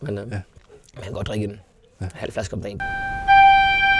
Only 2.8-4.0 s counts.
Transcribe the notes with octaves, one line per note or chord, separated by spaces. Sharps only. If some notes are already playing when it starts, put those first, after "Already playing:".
Already playing: G5
G5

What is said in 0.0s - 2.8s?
Men øh, Ja. man kan godt drikke en Ja. halv flaske om dagen.